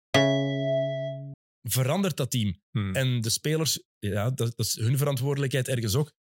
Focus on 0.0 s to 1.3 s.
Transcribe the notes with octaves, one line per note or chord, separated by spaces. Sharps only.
C#3 E5